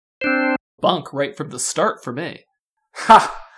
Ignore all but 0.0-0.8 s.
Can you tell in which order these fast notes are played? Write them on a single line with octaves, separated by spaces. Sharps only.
C5 D4 C4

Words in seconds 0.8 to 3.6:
bunk right from the start for me. Ha!